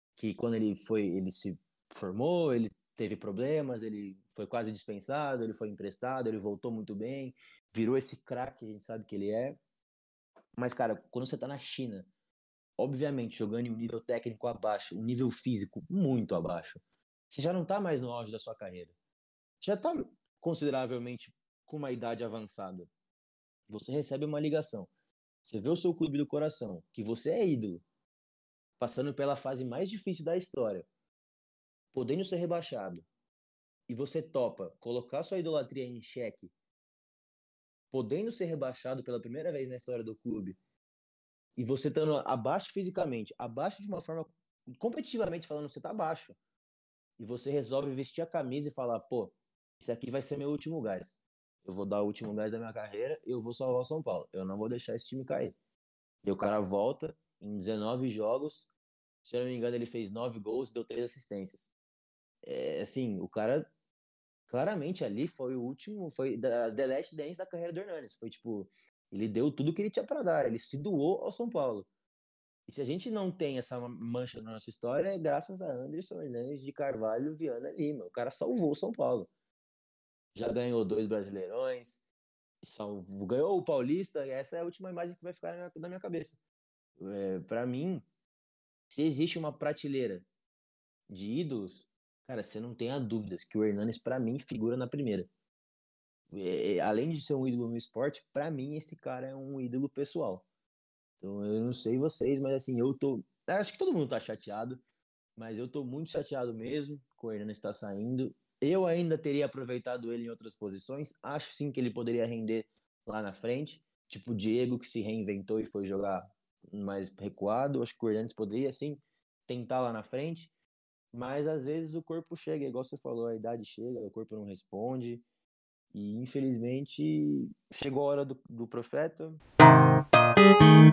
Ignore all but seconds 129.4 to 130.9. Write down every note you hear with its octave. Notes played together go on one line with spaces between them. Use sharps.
G#2 C3 D#3
A#2 D#5
G3 G#4
D#3 A3